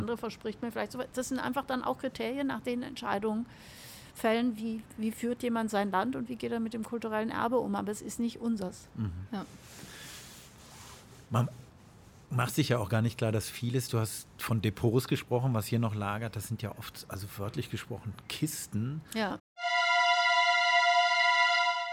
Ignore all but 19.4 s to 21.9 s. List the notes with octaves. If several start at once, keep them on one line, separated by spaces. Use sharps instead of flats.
F5 B5